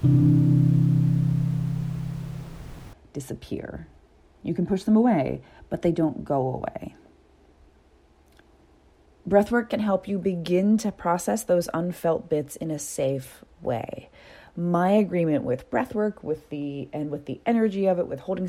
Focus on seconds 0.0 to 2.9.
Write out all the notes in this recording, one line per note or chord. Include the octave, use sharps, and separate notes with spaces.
C3 E3 D4